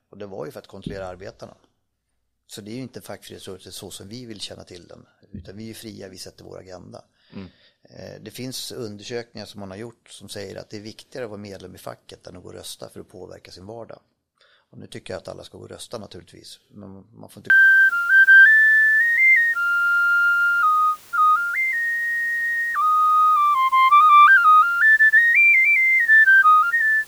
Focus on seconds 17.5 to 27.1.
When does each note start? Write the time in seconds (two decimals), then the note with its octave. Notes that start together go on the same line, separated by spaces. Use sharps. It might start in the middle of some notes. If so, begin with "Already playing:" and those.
Already playing: G6
17.91 F6
18.09 G6
18.27 G6
18.45 A6
19.00 A#6
19.17 C7
19.36 A#6
19.54 F6
20.63 D#6
21.13 F6
21.17 D#6
21.36 F6
21.54 C7
21.72 A#6
22.75 D6
22.81 D#6
23.36 D6
23.54 C6
23.71 C6
23.90 D6
24.00 D#6
24.09 D6
24.27 G6
24.37 F6
24.44 D#6
24.62 F6
24.81 A6
24.99 A6
25.12 A6
25.17 A#6
25.35 D7
25.54 C7
25.64 D7
25.76 C7
25.99 A#6
26.07 A6
26.26 G6
26.43 D#6
26.62 F6
26.72 A#6
26.80 A6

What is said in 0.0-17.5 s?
Och det var ju för att kontrollera arbetarna. Så det är ju inte en fackföreningsrörelse så som vi vill känna till den, utan vi är fria, vi sätter vår agenda. Mm. Eh, det finns undersökningar som man har gjort som säger att det är viktigare att vara medlem i facket än att gå och rösta för att påverka sin vardag. Och nu tycker jag att alla ska gå och rösta naturligtvis, men man får inte